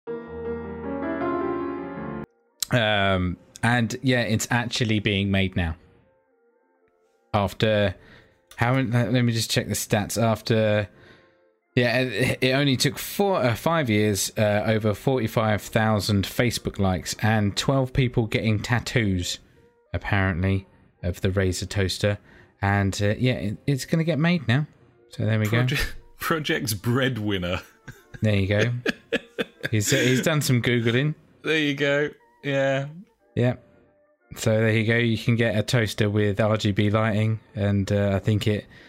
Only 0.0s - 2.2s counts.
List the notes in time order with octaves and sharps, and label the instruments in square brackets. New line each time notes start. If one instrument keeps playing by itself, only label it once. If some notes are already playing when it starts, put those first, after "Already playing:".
[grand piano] E3 [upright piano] A#3
[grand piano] E2
[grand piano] G3 [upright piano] A#3
[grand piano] G3
[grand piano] G3 [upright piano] C#4
[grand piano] D4 [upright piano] E4
[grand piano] C#3 [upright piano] F4
[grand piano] G3 [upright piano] G4
[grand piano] C#4
F3
D2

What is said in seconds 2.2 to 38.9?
that. Um, and yeah, it's actually being made now. After how? Let me just check the stats. After yeah, it only took four, uh, five years, uh, over forty-five thousand Facebook likes, and twelve people getting tattoos, apparently, of the Razer toaster. And uh, yeah, it, it's going to get made now. So there we go. Project, Project's breadwinner. There you go. he's uh, he's done some googling. There you go. Yeah. Yeah. So there you go. You can get a toaster with RGB lighting, and uh, I think it